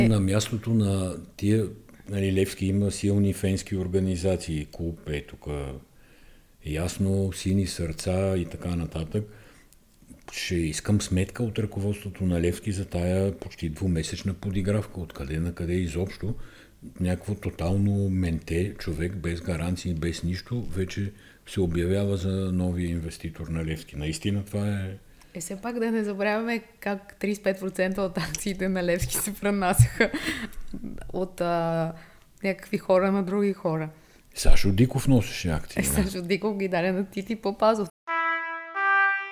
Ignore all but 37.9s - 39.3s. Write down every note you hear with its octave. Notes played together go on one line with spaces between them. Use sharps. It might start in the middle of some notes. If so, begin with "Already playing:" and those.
E4
G4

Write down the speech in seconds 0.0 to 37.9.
на мястото на тия, нали, Левски има силни фенски организации, клуб е тук, ясно, сини сърца и така нататък. Ще искам сметка от ръководството на Левски за тая почти двумесечна подигравка. Откъде на къде изобщо някакво тотално менте, човек без гаранции, без нищо, вече се обявява за новия инвеститор на Левски. Наистина това е Е, все пак да не забравяме как 35% от акциите на Левски се пренасяха от а, някакви хора на други хора. Сашо Диков носеше акции. Е, също Диков ги даде на Тити Попазов,